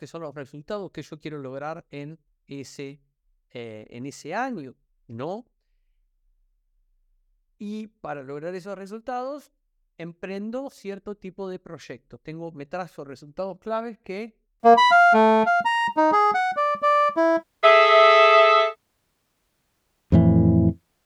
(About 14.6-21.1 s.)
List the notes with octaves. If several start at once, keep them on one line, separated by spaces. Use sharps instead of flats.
A#3
B5
F5
A3
F5
A#5
D#4
G#4
F#5
D5
D5
E4
G#4 A4 E5
F2 A2 E3